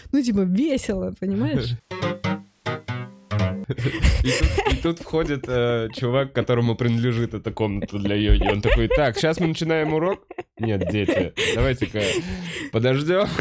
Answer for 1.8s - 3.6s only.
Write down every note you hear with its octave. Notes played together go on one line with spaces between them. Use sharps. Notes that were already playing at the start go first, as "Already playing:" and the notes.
F#3
D3 F3
D#3 F#3
B2 D#3
B2
G#2
F#2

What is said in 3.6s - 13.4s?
И тут, и тут входит чувак, которому принадлежит эта комната для йоги. Он такой, так, сейчас мы начинаем урок. Нет, дети, давайте-ка подождем.